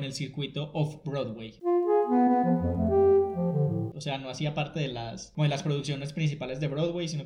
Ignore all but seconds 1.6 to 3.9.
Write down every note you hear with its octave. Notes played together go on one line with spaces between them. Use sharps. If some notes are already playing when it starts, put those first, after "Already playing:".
F4
G#4
B3
B3
F3
F2
A3
G4
F3
D3
A2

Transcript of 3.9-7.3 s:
O sea, no hacía parte de las, como de las producciones principales de Broadway, sino